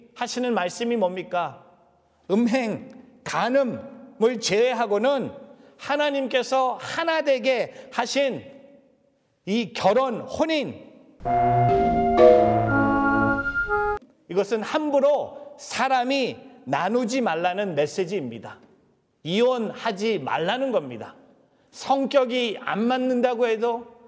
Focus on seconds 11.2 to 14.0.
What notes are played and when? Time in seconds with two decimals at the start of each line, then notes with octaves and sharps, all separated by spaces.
11.25 B2 F5
11.69 A1 D#2 G4
12.17 A2 F4 B4 D#5
12.67 C#4 F6
13.67 G#4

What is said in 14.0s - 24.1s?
이것은 함부로 사람이 나누지 말라는 메시지입니다. 이혼하지 말라는 겁니다. 성격이 안 맞는다고 해도,